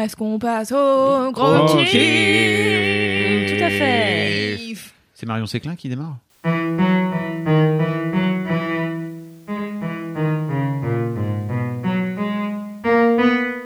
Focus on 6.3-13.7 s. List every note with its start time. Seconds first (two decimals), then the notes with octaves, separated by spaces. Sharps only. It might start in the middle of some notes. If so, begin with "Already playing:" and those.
6.44 E3
6.79 F#3
7.12 E3
7.46 D#3
7.79 E3
8.13 F#3
8.46 E3
9.48 G#3
9.81 E3
10.15 D#3
10.49 C#3
10.82 A#2
11.16 G#2
11.50 B2
11.83 F#3
12.17 G#3
12.84 A#3
13.18 B3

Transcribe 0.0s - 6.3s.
Est-ce qu'on passe au gros Ok. kiff? Tout à fait. C'est Marion Séclin qui démarre?